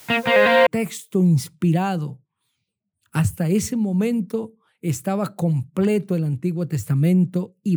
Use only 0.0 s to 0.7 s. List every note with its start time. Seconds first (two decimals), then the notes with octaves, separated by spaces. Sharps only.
0.10 A#3
0.27 A#3 C5
0.36 G#3
0.46 A#3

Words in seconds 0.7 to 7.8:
texto inspirado. Hasta ese momento estaba completo el Antiguo Testamento y